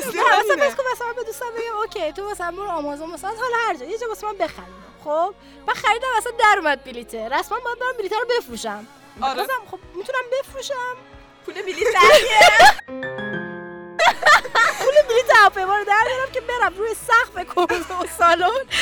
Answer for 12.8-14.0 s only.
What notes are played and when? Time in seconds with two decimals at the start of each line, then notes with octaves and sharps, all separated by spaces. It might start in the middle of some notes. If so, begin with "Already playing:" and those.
Already playing: A#6
12.88 C4
13.03 C3 A6
13.18 G#3 G#6
13.33 F3 G6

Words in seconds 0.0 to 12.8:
فکر کن مثلا به دوستم بگم okay تو مثلا برو آمازون مثلا حالا هر جا یه جا واسه من بخریم. خب؟ من خریدم مثلا در اومد بلیته رسما باید برم بلیته رو بفروشم. آره. خب می‌تونم بفروشم. پول بلیط در